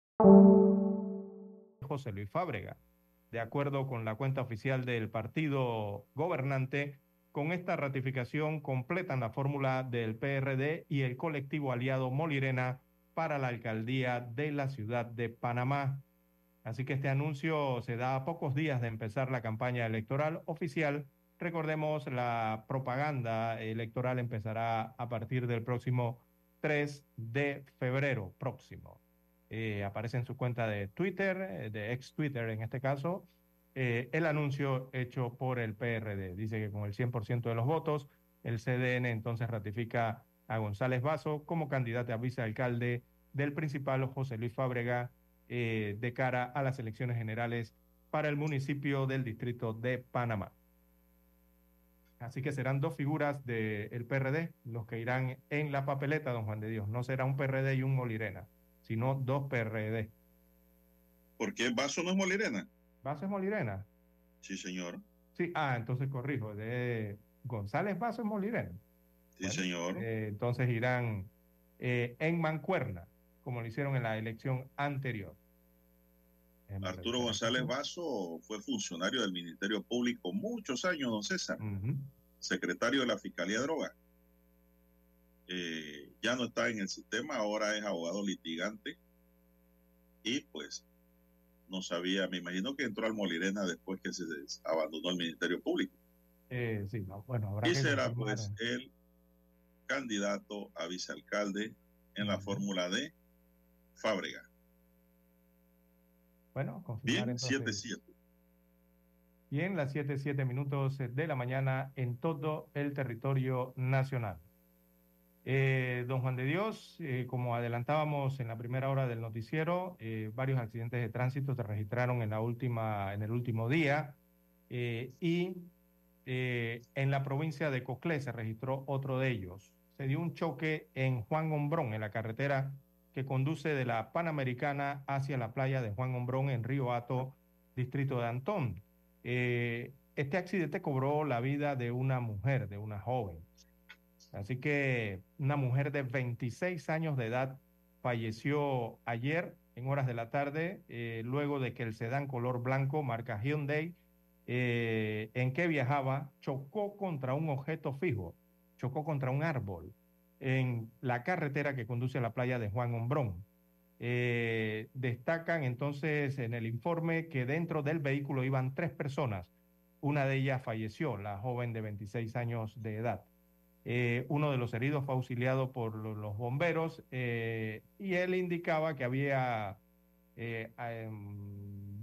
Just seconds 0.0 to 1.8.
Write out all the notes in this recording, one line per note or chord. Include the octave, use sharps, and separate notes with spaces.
G3 A3